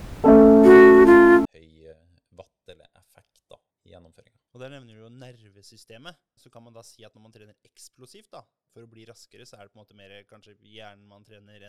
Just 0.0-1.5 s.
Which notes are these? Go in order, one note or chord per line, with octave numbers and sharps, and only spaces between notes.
A3 C#4 A4
F#4
F4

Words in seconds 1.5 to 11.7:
høy eh, watt eller effekt da, i gjennomføringa. Og Der nevner du jo nervesystemet. Så kan man da si at når man trener eksplosivt, da, for å bli raskere, så er det på en måte mer kanskje hjernen man trener